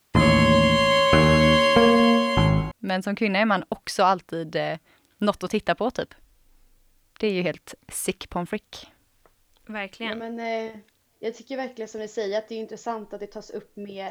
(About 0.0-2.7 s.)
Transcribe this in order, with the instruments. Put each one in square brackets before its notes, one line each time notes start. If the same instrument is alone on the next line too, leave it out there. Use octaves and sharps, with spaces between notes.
[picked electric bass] A1 D#2 [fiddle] C#5 C6
[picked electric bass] D#2
A#3
G#1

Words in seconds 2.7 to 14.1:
Men som kvinna är man också alltid eh, något att titta på typ. Det är ju helt sick på en frick. Ja, Verkligen. men, eh, jag tycker verkligen som ni säger att det är intressant att det tas upp mer,